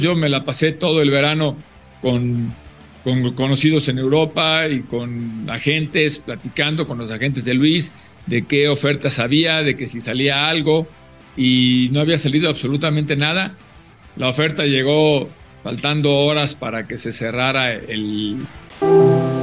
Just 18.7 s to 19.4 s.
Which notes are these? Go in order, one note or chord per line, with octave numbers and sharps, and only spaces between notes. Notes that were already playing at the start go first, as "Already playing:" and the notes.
E3 G4
C3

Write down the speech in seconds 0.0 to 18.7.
Yo me la pasé todo el verano con, con conocidos en Europa y con agentes, platicando con los agentes de Luis de qué ofertas había, de que si salía algo y no había salido absolutamente nada. La oferta llegó faltando horas para que se cerrara el,